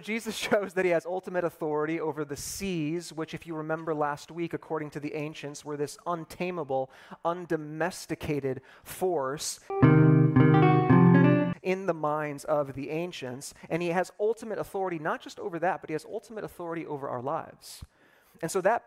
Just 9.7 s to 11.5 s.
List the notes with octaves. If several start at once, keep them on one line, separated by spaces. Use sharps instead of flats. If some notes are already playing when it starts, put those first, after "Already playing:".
Already playing: G4
C3 D#3
C3 D#3
G4
F#4
C3 F3
C#4
D4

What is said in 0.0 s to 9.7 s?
Jesus shows that he has ultimate authority over the seas, which, if you remember last week, according to the ancients, were this untamable, undomesticated force